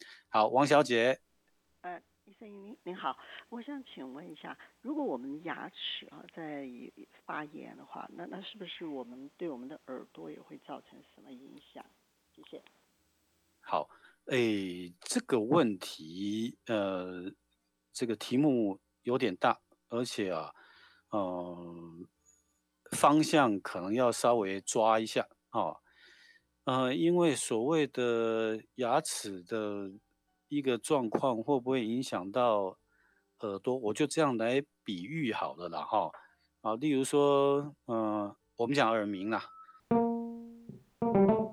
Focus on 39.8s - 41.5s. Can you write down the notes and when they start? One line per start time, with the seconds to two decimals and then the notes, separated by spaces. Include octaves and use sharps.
39.91 A#3
41.02 A#3
41.15 G3
41.29 A3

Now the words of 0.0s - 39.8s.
好，王小姐。呃，医生您您好，我想请问一下，如果我们牙齿啊在发炎的话，那那是不是我们对我们的耳朵也会造成什么影响？谢谢。好，诶，这个问题，呃，这个题目。有点大，而且啊，呃，方向可能要稍微抓一下啊，呃，因为所谓的牙齿的一个状况会不会影响到耳朵？我就这样来比喻好了啦，哈，啊，例如说，嗯，我们讲耳鸣啦，